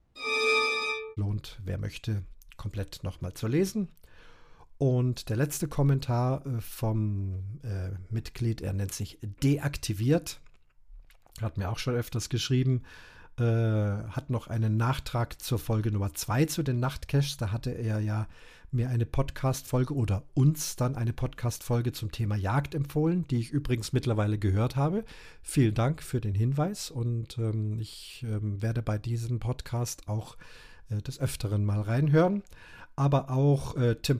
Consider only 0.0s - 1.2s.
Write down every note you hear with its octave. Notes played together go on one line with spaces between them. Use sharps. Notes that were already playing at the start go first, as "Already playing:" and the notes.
A4 D6 D#6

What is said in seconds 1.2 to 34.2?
lohnt, wer möchte, komplett nochmal zu lesen. Und der letzte Kommentar äh, vom äh, Mitglied, er nennt sich deaktiviert, hat mir auch schon öfters geschrieben, äh, hat noch einen Nachtrag zur Folge Nummer 2 zu den Nachtcaches. Da hatte er ja mir eine Podcast-Folge oder uns dann eine Podcast-Folge zum Thema Jagd empfohlen, die ich übrigens mittlerweile gehört habe. Vielen Dank für den Hinweis und ähm, ich ähm, werde bei diesem Podcast auch äh, des Öfteren mal reinhören. Aber auch äh, Tim